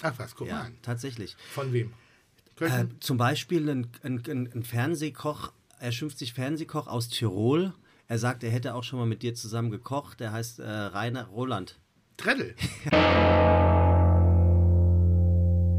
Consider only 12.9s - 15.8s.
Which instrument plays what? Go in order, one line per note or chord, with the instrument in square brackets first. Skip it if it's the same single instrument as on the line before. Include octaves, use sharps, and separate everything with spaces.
[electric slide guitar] F2 D#4 A4 B4 D#5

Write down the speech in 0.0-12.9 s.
Ach was, guck ja, mal an. Tatsächlich. Von wem? Äh, zum Beispiel ein, ein, ein, ein Fernsehkoch, er schimpft sich Fernsehkoch aus Tirol. Er sagt, er hätte auch schon mal mit dir zusammen gekocht. Der heißt äh, Rainer Roland. Treddel.